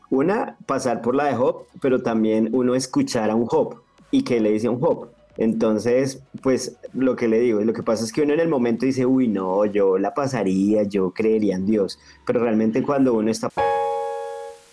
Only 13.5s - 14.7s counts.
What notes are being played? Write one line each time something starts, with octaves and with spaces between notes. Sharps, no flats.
A#4 C#5 G#5